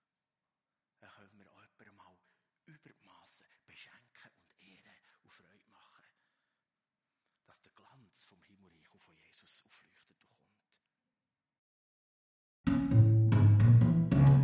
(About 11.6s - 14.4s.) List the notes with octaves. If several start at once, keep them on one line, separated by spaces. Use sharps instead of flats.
C#4
A2
G#2
A#2
E3
C#2
C#3